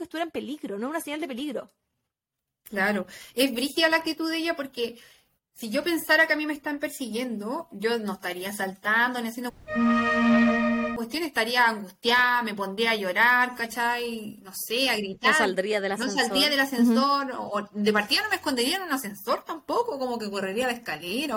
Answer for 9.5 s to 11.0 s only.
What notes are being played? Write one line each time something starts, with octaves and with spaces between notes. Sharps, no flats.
A#3 D#5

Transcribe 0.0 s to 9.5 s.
que estuviera en peligro, no es una señal de peligro. Claro, es brígida la actitud de ella porque si yo pensara que a mí me están persiguiendo, yo no estaría saltando ni haciendo